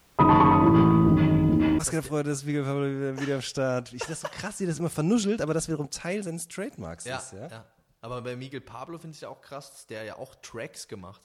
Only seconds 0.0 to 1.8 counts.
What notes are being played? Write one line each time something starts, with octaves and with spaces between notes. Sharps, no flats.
F#1 F#2 D#3 B5 D#6
A5 C#6
A5 C#6
B5 D#6
A1 A2 E3
G#1 F#2 D#3
D#2 D#3